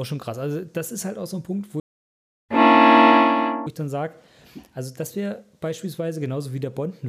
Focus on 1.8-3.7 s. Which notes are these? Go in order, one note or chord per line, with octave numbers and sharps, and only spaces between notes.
A#3 C#4 D4 E4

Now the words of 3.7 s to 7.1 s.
ich dann sage, also, das wäre beispielsweise genauso wie der Bond ein